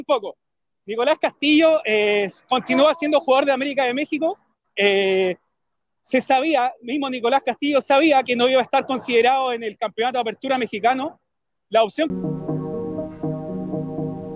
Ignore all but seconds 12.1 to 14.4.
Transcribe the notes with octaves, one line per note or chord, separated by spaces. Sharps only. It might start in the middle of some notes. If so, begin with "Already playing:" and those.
Already playing: F#3 A#3
D#3
D#3
A#3
D#4
D#3
F#3
D#3
D#3